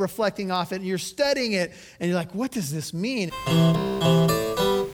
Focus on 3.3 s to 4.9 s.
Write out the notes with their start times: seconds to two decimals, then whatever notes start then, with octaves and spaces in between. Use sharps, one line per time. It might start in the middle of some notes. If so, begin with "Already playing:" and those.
Already playing: C5
3.47 C3 E3
3.74 C2
4.01 C3 E3
4.28 A2 D5
4.57 G3 B3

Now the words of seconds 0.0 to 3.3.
reflecting off it and you're studying it and you're like, what does this mean?